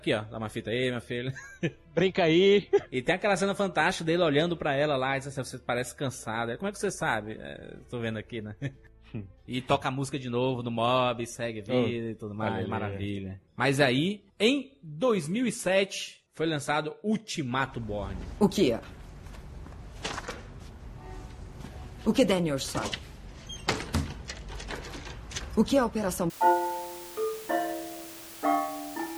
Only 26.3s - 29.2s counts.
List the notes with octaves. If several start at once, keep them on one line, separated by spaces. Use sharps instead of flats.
F4 C5 F5 A5
A4
E4 C#5 D#5 F5 C6
D4 A#4 D#5 F5 G5 C#6
E4 G#5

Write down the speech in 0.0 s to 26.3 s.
aqui, ó. Dá uma fita aí, minha filha. Brinca aí. E tem aquela cena fantástica dele olhando pra ela lá e diz assim, você parece cansada. Como é que você sabe? É, tô vendo aqui, né? E toca a música de novo do Mob, segue a vida Oh, e tudo mais, aleluia. maravilha. Mas aí, em 2007, foi lançado Ultimato Borne. O que é? O que Daniels sabe? O que é a Operação